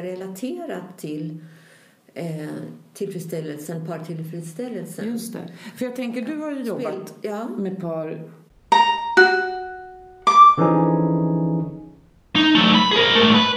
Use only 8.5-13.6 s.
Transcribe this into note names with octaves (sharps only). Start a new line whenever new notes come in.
A#5
F#4
D6
D3 E3 F3 C#4 D#4 G#4
D#4
F#3 A3
B5
G#4 A#4
G#2 A3
B4